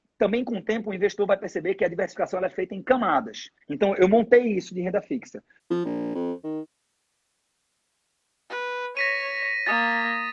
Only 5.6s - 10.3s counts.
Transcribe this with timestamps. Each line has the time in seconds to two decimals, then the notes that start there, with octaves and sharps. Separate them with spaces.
5.70 F3
5.85 A#1
6.15 F2
6.44 D#3
8.50 B4
8.97 C#5 A#6 B6 D#7
9.66 A#3 D#6 A6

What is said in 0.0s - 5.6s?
também com o tempo, o investidor vai perceber que a diversificação é feita em camadas. Então, eu montei isso de renda fixa.